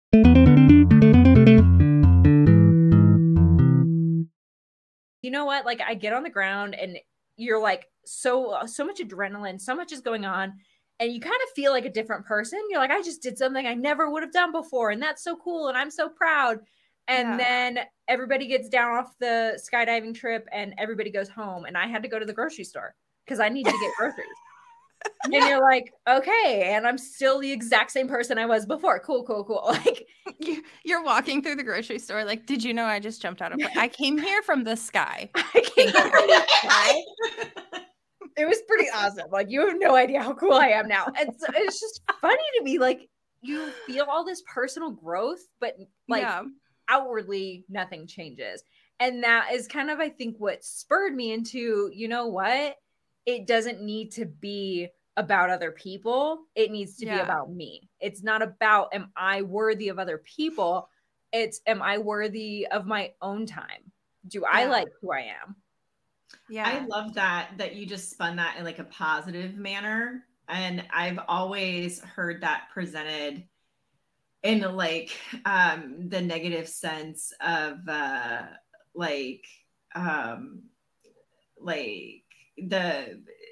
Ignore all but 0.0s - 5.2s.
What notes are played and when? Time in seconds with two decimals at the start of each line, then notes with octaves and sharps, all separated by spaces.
0.13 A3
0.24 E2 B3
0.35 C4
0.46 D3 B3
0.57 C4
0.68 F2 D4
0.91 D3 A3
1.02 A3
1.13 F2 B3
1.25 C4
1.35 C3 A3
1.47 A3
1.58 F2
1.80 D3
2.03 F2
2.25 D3
2.47 G#2 E3
2.92 G#2
3.36 F2
3.59 C3